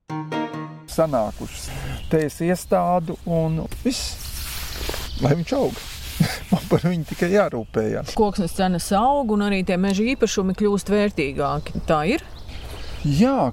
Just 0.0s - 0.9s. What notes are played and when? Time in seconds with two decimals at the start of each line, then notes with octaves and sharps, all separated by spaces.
0.10 D#3
0.32 A#3 D#4 A#4
0.53 D#3